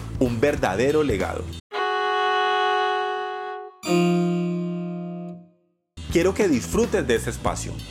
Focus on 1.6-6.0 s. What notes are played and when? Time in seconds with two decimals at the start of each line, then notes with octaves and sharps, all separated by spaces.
1.73 F#4 G#4
3.83 F3 D#4 D6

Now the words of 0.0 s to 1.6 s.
un verdadero legado.